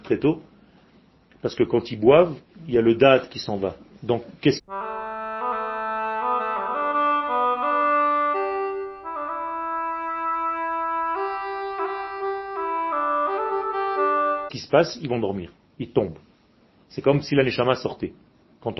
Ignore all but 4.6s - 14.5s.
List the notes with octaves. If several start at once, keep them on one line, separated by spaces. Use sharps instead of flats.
G3
A3
B3
A3
B3
A3
G3
B3
D4
D4
D4
B3
B3
D4
G4
E4
D4
E4
G4
E4
G4
G4
E4
D4
G4
A4
G4
A4
G4
D4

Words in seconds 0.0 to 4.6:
très tôt, parce que quand ils boivent, il y a le da'at qui s'en va. Donc, qu'est-ce